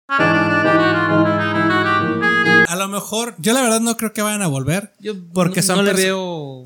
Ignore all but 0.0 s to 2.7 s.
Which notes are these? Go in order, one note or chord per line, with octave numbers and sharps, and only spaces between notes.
C#4
G#2 E3 G#3 D4
D4
D4
G#2 E3 G#3 G4
F#4
F4
G#2 E3 G#3 F4
E4
D#4
G#2 E3 G#3 E4
F#4
G4
A2 F3 A#3
G#4
A2 F3 A#3 G#4